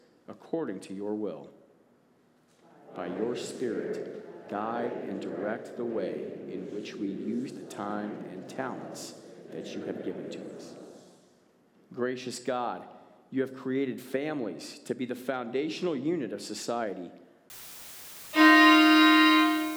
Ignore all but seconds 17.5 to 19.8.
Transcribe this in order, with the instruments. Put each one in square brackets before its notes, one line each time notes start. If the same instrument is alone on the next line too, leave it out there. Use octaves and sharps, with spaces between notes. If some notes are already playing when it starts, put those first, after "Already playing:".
[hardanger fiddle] D#4 F4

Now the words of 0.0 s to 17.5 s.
according to your will. By your Spirit, guide and direct the way in which we use the time and talents that you have given to us. Gracious God, you have created families to be the foundational unit of society.